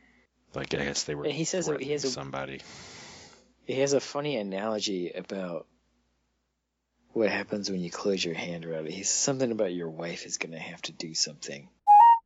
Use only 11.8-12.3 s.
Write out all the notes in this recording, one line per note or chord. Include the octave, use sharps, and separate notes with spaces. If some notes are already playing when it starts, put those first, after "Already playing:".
G#5
A#5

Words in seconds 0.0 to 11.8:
Like I guess they were he says he has a- somebody. He has a funny analogy about what happens when you close your hand around it. He says something about your wife is going to have to do something.